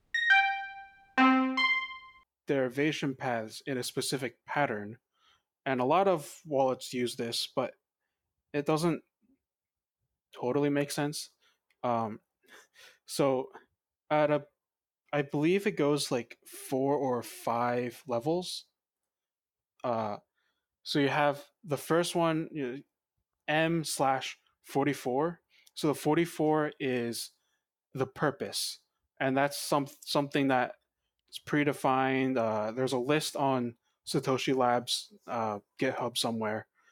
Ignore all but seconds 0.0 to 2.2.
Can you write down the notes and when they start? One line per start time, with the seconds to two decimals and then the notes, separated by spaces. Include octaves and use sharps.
0.14 A#6
0.30 G5
1.18 C4
1.57 C6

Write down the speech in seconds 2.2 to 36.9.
derivation paths in a specific pattern, and a lot of wallets use this, but it doesn't totally make sense. Um, so at a, I believe it goes like four or five levels. Uh, so you have the first one, you know, M slash 44. So the 44 is the purpose, and that's some something that is predefined. Uh, there's a list on SatoshiLabs uh, GitHub somewhere